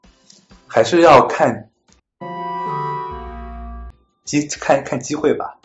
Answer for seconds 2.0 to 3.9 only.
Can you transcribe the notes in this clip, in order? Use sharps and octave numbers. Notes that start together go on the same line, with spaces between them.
F3 F#4 G4 B5
D3 A4 C#6 D#6
A#1 A#3